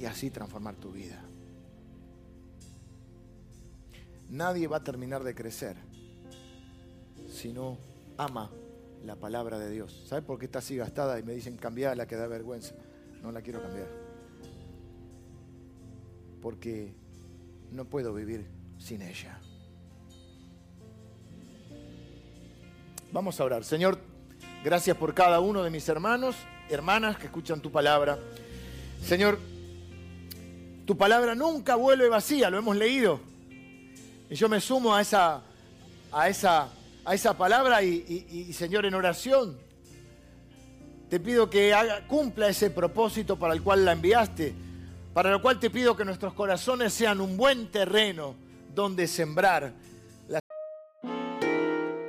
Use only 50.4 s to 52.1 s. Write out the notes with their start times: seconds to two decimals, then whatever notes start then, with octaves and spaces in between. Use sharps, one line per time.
50.50 D#5
51.04 F3 B3 C#4 A4
51.42 E3 D#4 F4 G#4 A#4 C5 G5